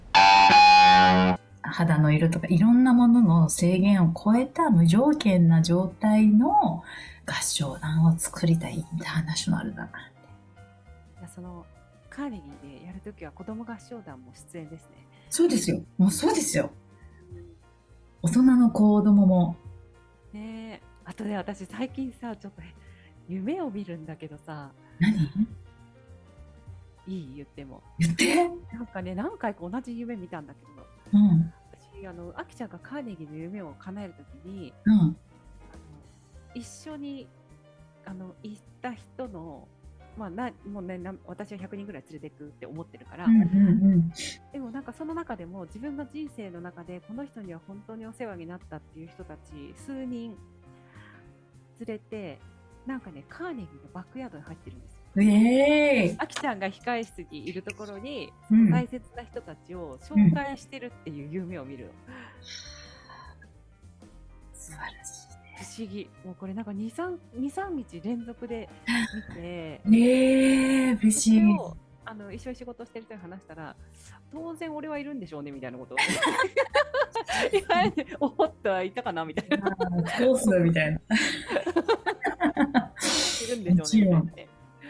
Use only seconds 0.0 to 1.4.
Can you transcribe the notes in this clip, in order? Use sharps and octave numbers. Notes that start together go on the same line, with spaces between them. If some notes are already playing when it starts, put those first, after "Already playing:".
G5 A5
F#2 G#5